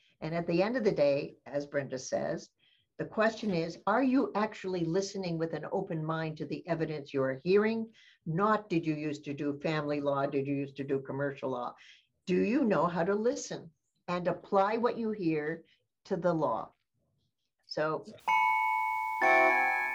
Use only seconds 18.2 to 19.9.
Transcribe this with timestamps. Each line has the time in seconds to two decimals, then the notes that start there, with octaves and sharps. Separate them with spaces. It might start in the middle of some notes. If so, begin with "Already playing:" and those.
18.28 A5 B5 C#7
19.22 C4 E4 F#4 A6 C#7 D7
19.49 G#5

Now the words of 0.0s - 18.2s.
And at the end of the day, as Brenda says, the question is Are you actually listening with an open mind to the evidence you're hearing? Not did you used to do family law? Did you used to do commercial law? Do you know how to listen and apply what you hear to the law? So,